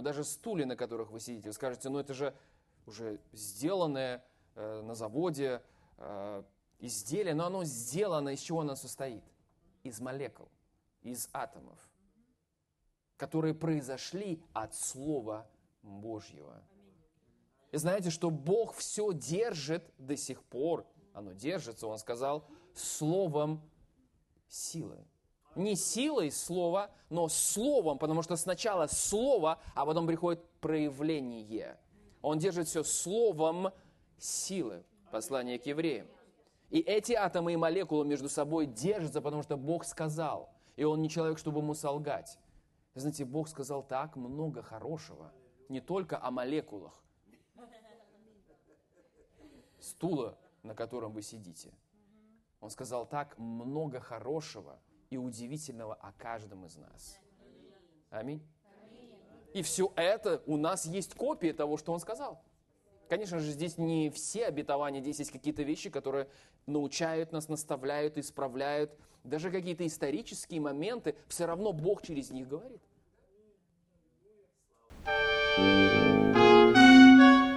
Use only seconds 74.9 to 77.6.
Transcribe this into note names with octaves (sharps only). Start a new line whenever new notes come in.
A4 D5 G5
G2
G#1
A#2 F4 G#4
C4 F#4 F#5
C#5